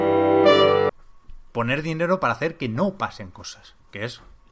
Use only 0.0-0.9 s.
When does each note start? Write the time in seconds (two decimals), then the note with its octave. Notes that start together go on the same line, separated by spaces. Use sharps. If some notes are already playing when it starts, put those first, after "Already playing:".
Already playing: G2 E3 G3
0.44 G2 D3 G3 D5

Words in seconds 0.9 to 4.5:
poner dinero para hacer que no pasen cosas, que es